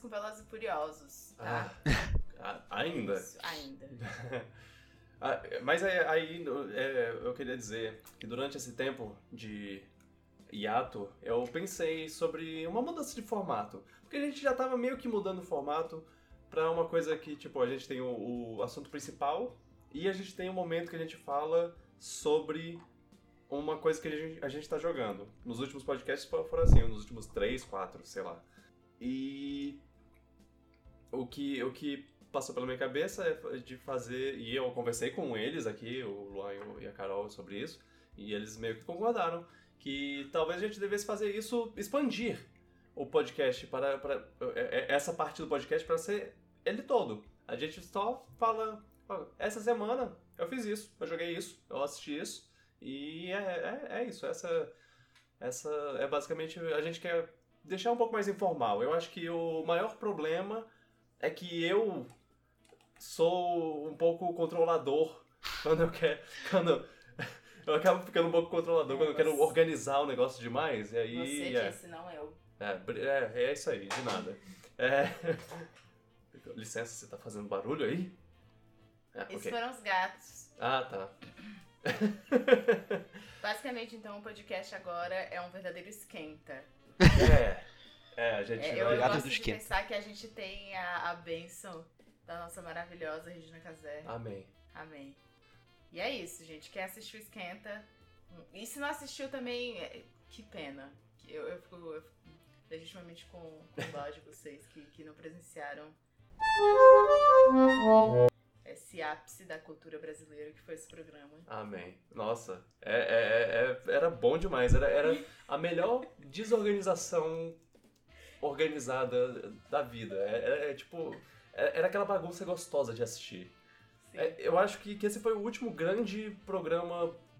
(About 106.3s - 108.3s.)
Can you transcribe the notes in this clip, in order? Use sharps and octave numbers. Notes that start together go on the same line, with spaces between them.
A5
G#4
C5
G#4
D5
C5
C4
A#5
A3
B2